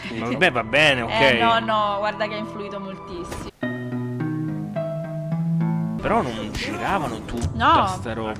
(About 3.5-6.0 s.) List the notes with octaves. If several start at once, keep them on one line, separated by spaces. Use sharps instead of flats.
B2 D#5
B2
D#3
G#2
D#3 E5
D#3
E3
A2